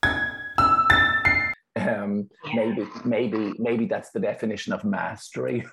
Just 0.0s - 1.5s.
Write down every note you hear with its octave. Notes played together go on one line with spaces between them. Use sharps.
G#6
E6
A6
C7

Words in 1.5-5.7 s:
Um. Maybe, maybe, maybe that's the definition of mastery.